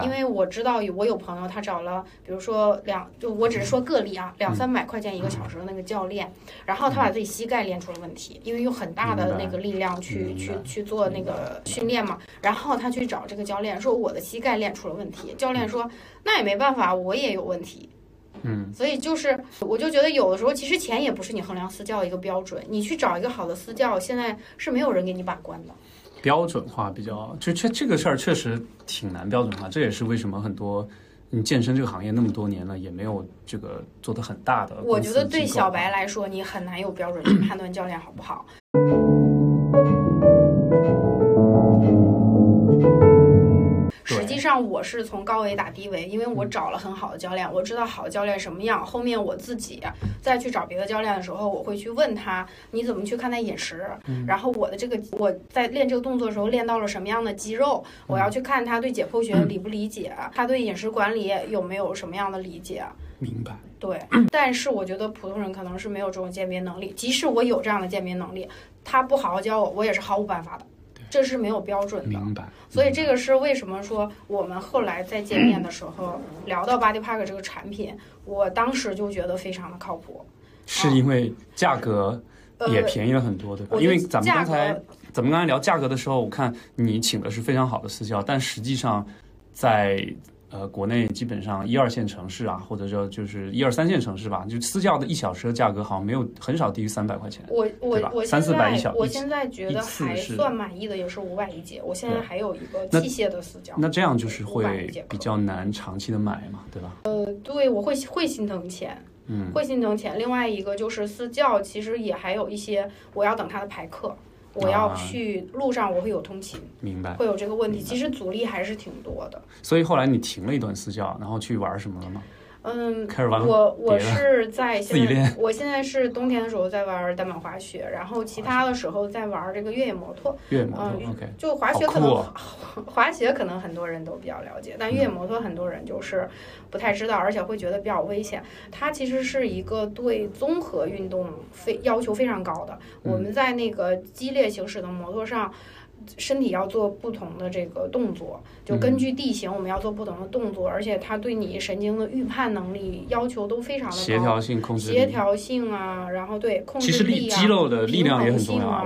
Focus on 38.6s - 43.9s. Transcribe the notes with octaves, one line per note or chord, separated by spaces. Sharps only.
D3 B4
D2
D3
D3
D3
D3
D3 C#5
E1
E2
E2 D5
D3
E1
E3 B4
B1
B1
B1 A4
A2
B1
A1
G#2
A1
A1
G#2
E3
D3 A4
E2 B4
F#1 A4
D3
F#1
F#1